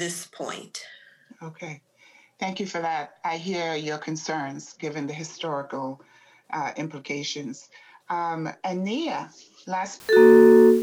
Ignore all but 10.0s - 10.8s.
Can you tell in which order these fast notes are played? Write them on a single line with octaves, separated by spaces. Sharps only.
A4 F#4 A#3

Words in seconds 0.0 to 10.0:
this point. Okay. Thank you for that. I hear your concerns given the historical uh, implications. Um, and Nia, last